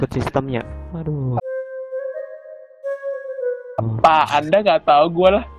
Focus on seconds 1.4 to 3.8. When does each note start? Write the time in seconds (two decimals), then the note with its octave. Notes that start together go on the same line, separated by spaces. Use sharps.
1.43 C5
1.91 C5
1.99 C#5
2.14 D#5
2.84 C#5
3.12 C5
3.27 C5
3.40 B4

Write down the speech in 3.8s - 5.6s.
Apa anda nggak tahu gue lah.